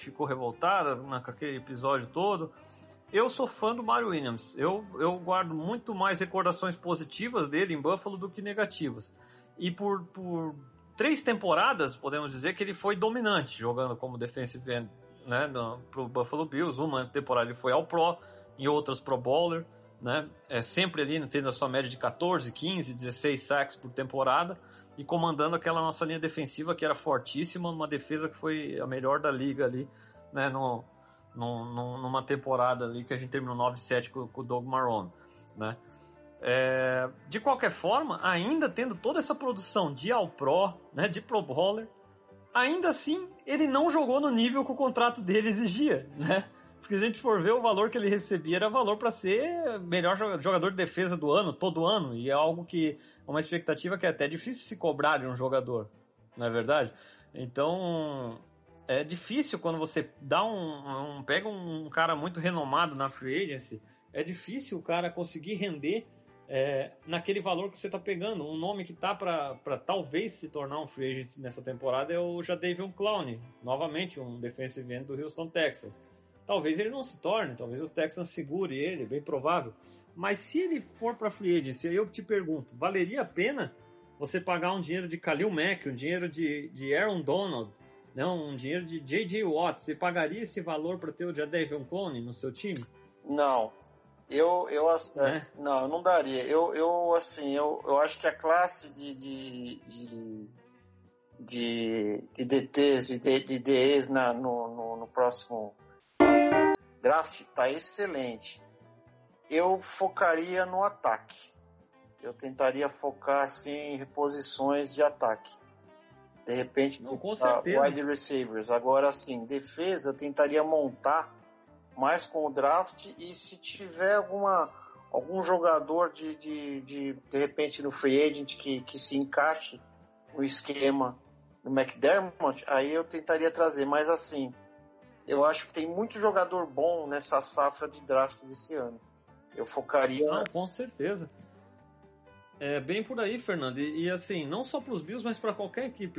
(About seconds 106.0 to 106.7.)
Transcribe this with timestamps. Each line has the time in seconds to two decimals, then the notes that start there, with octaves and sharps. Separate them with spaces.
106.20 D4 F4
106.52 D#4 G4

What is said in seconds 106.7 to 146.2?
draft está excelente. Eu focaria no ataque. Eu tentaria focar assim em reposições de ataque. De repente, Não, com certeza. wide receivers. Agora sim, defesa, eu tentaria montar mais com o draft e se tiver alguma algum jogador de de, de, de repente no free agent que, que se encaixe no esquema do McDermott, aí eu tentaria trazer. Mas assim, eu acho que tem muito jogador bom nessa safra de draft desse ano. Eu focaria. Não, com certeza. É bem por aí, Fernando. E, e assim, não só para os Bills, mas para qualquer equipe.